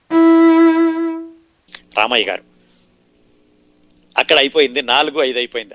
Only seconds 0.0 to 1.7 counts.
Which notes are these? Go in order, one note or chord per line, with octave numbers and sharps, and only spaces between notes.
E4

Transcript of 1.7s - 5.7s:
రామయ్య గారు. అక్కడ అయిపోయింది నాలుగు ఐదు అయిపోయింది.